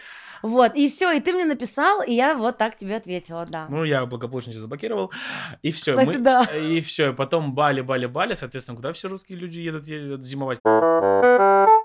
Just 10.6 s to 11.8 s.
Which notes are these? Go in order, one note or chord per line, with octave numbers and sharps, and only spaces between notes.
A2
E3
G2
B3
G3
A4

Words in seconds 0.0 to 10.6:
Вот, и все, и ты мне написал, и я вот так тебе ответила, да. Ну, я благополучно тебя заблокировал. И все. Кстати, да. И все. И потом Бали, Бали, Бали. Соответственно, куда все русские люди едут, едут зимовать?